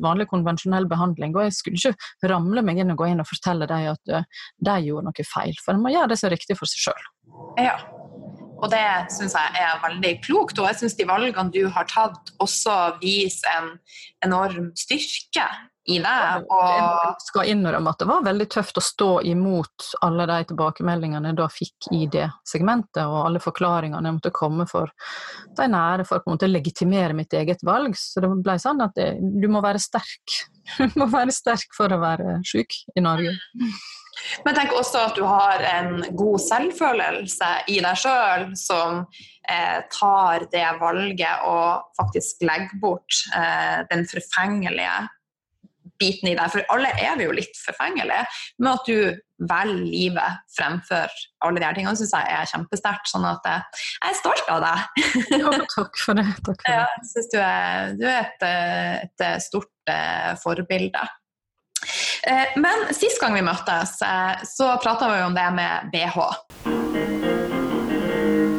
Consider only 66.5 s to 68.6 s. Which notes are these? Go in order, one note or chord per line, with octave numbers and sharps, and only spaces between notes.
A#2 D#3
D#3 G#3
F3 A#3
C3 F3
A#2 D#3
D#3 G#3
F3
D#3 G#3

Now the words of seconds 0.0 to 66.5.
vanlig konvensjonell behandling, og jeg skulle ikke ramle meg inn og gå inn og fortelle dem at uh, de gjorde noe feil, for en må gjøre det som er riktig for seg sjøl. Ja. Og det syns jeg er veldig klokt, og jeg syns de valgene du har tatt, også viser en enorm styrke i det. Og... Jeg skal innrømme at det var veldig tøft å stå imot alle de tilbakemeldingene jeg da fikk i det segmentet, og alle forklaringene jeg måtte komme for de nære for å legitimere mitt eget valg. Så det ble sånn at det, du må være sterk. Du må være sterk for å være syk i Norge. Men tenk også at du har en god selvfølelse i deg sjøl som eh, tar det valget og faktisk legger bort eh, den forfengelige biten i deg, for alle er vi jo litt forfengelige, med at du velger livet fremfor alle de her tingene, syns jeg er kjempesterkt. Sånn at eh, jeg er stolt av deg. ja, takk for det. Takk for det. Ja, jeg syns du, du, er et, et stort eh, forbilde. Eh, men sist gang vi møttes, eh, så prata vi om det med BH.